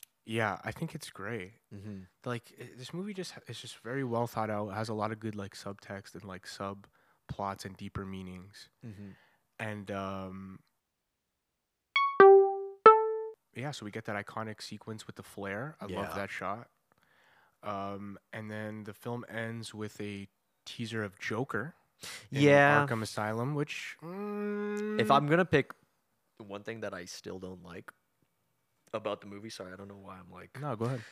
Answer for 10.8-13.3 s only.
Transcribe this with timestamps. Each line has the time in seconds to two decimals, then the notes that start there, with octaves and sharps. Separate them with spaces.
11.96 C#6
12.20 G4
12.86 A4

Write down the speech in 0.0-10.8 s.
Yeah, I think it's great. Mm-hmm. Like this movie just is just very well thought out. It has a lot of good like subtext and like sub plots and deeper meanings. Mm-hmm. And um